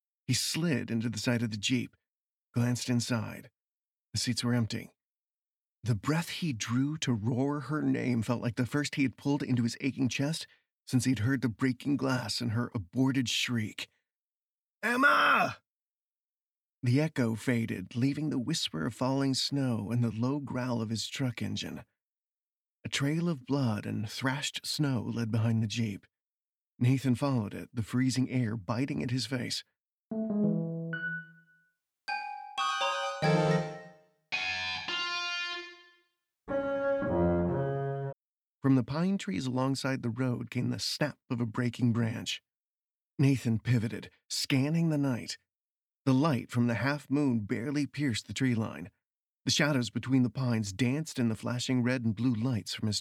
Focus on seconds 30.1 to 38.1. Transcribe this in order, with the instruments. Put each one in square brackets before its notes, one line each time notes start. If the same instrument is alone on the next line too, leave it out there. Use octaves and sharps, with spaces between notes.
[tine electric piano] A3
G#3
E3
F#6
[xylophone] G5 G#5 G6
[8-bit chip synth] G5 D#6 F#6 [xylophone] C#6 E7
[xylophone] C#5 A#5 C6
[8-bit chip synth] D#3 F3 A4 [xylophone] D#5 G5 G#6
[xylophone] A#6
[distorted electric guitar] F#5 G#5
F4
[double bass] C#4
F2
C#3